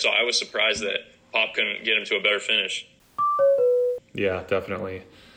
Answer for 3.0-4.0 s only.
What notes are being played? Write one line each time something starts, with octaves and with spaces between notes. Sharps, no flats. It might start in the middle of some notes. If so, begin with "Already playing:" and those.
D6
C#5
B4